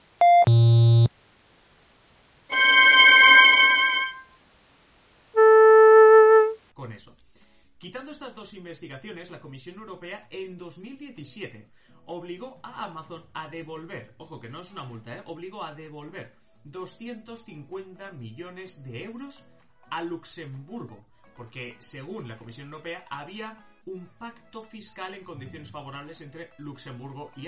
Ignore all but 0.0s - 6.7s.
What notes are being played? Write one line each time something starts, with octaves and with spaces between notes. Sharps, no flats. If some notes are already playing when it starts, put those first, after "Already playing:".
F5
A#2
C6 G6 C#7
A4